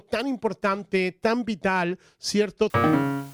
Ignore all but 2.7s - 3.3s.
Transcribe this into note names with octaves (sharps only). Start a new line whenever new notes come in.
A#2
D#3
C#3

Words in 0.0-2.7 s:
tan importante, tan vital, ¿cierto?